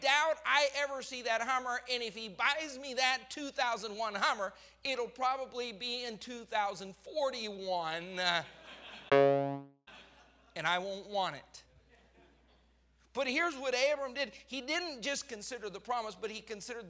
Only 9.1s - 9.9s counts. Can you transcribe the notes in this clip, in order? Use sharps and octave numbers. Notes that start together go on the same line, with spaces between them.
C#3